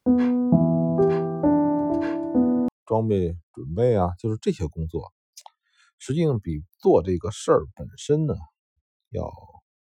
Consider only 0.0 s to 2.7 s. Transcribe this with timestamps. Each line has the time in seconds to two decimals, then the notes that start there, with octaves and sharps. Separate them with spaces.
0.06 B3
0.52 E3
0.98 G4
1.43 D4
1.89 E4
2.35 B3